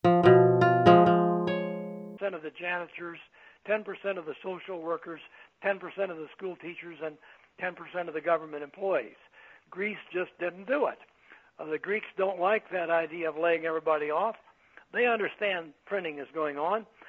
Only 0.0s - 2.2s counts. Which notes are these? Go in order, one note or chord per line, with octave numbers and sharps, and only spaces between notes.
F3
B2 F3
F4
F3 G#3
F3
C#5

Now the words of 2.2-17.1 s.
of the janitors, 10% of the social workers, 10% of the school teachers and 10% of the government employees. Greece just didn't do it. Uh, the Greeks don't like that idea of laying everybody off. They understand printing is going on,